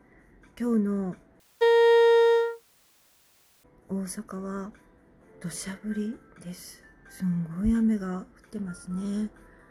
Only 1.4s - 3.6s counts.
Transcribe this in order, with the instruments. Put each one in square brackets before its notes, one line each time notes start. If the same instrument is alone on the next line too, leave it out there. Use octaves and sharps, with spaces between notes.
[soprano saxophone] A#4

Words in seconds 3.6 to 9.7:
大阪は土砂降りです。すんごい雨が降ってますね。